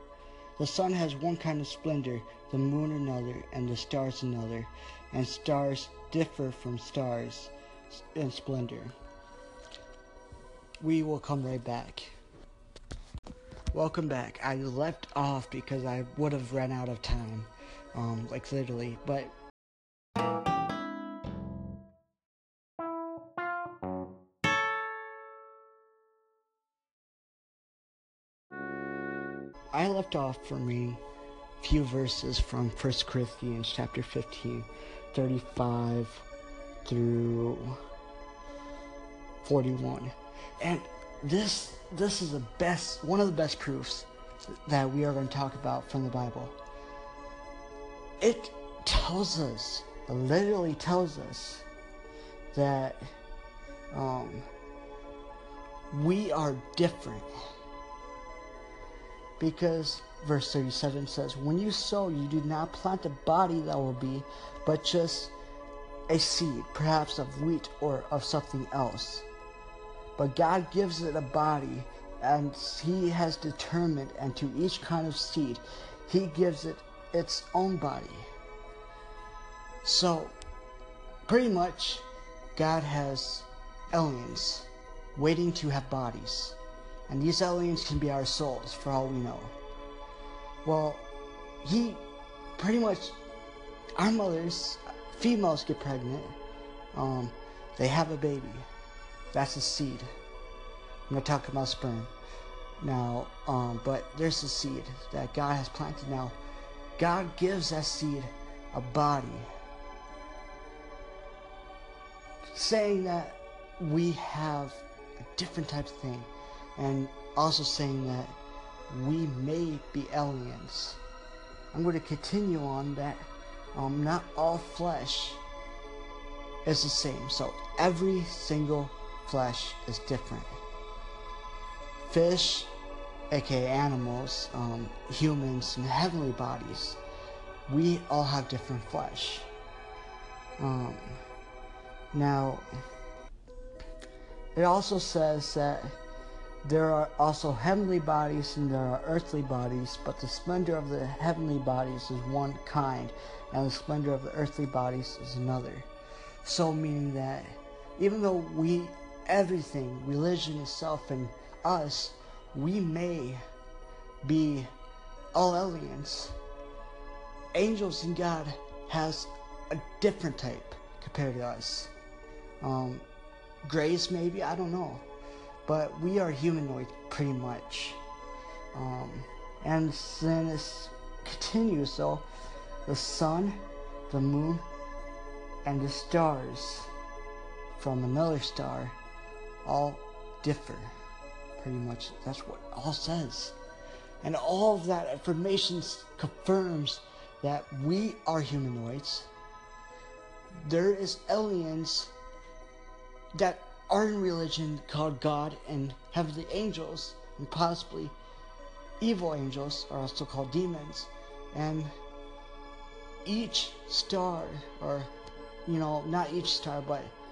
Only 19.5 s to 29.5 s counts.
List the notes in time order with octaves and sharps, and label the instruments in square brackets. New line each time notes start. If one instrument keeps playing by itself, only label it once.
[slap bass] A#2 G3 A3 [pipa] E3 A#3
[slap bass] D#1 E3 C#4 [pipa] G4
[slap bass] G#3 C4 D4 [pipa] E4
[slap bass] F1 C2 F2
[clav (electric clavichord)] E4
F4
F#2
[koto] A4 C#5
[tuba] C#2 [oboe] F#4